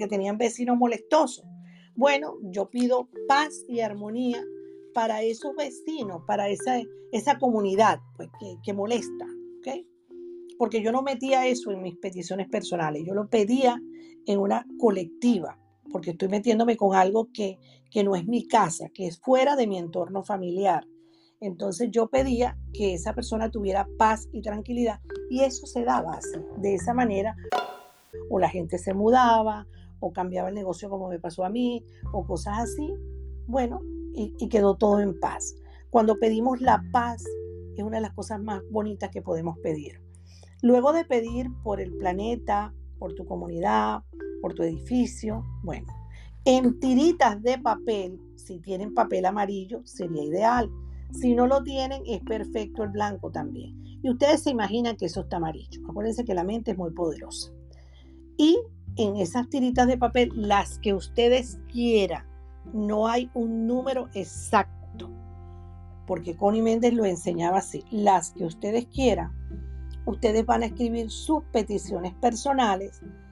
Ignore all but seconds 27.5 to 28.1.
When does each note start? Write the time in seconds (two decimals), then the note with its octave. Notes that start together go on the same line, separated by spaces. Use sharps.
27.52 F#5
27.55 B5
27.58 F5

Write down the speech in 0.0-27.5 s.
que tenían vecinos molestosos. Bueno, yo pido paz y armonía para esos vecinos, para esa, esa comunidad pues, que, molesta, ¿ok? Porque yo no metía eso en mis peticiones personales, yo lo pedía en una colectiva, porque estoy metiéndome con algo que, que no es mi casa, que es fuera de mi entorno familiar. Entonces yo pedía que esa persona tuviera paz y tranquilidad y eso se daba así. De esa manera